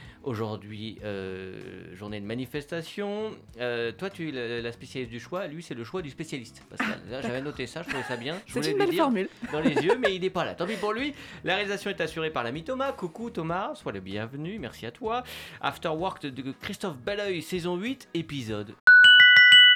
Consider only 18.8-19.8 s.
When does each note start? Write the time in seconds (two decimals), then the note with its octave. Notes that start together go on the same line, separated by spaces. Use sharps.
18.87 F#6
19.04 F#7
19.20 B6
19.37 B6
19.52 F#7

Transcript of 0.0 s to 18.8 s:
aujourd'hui, euh, journée de manifestation. Euh, toi, tu es la, spécialiste du choix, lui, c'est le choix du spécialiste. Pascal, j'avais noté ça, je trouvais ça bien. Je voulais une lui belle dire formule. dans les yeux, mais il n'est pas là. Tant pis pour lui. La réalisation est assurée par l'ami Thomas. Coucou Thomas, sois le bienvenu, merci à toi. After Work de Christophe Belleuil, saison 8, épisode.